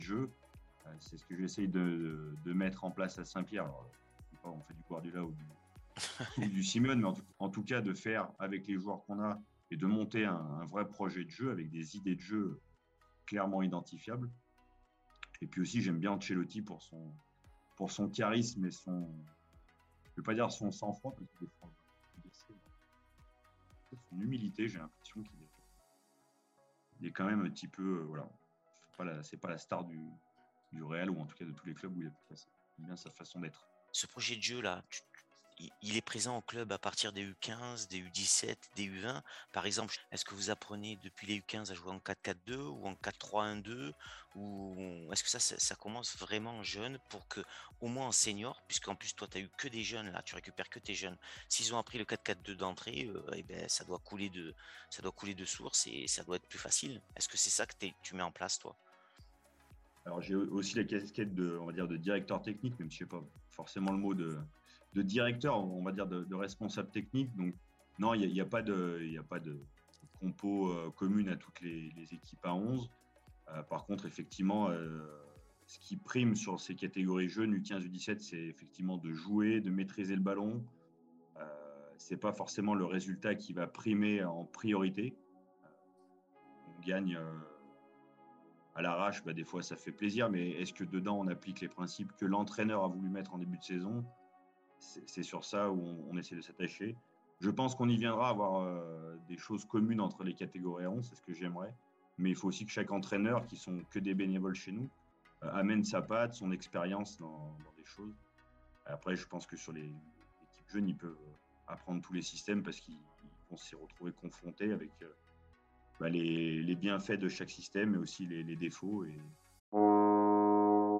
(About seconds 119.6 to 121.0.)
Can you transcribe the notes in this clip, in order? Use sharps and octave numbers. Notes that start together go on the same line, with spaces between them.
G#2